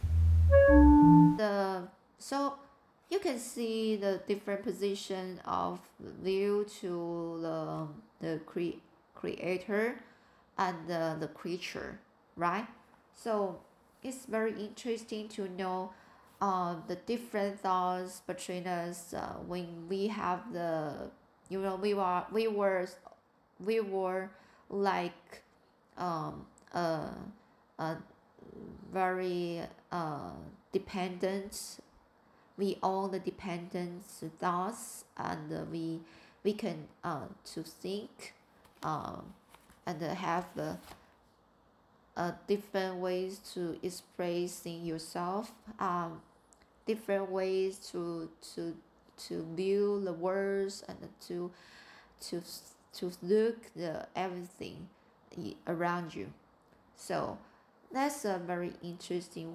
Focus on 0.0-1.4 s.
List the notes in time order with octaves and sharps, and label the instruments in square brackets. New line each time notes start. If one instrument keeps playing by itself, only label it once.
[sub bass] E2
[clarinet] C#5
[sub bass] C2 [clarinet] D4
[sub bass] E3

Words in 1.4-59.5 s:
uh, so you can see the different position of view to the the cre- creator and the, the creature right? So it's very interesting to know uh, the different thoughts between us uh, when we have the you know we were we were we were like um uh, uh very uh dependent we all the dependence thoughts and we we can uh, to think uh, and have the uh, different ways to expressing yourself um, different ways to to to view the words and to to to look the everything around you. So that's uh, very interesting